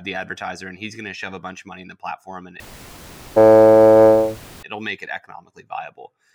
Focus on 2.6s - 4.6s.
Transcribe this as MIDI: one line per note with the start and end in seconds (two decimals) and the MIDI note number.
3.36 4.31 45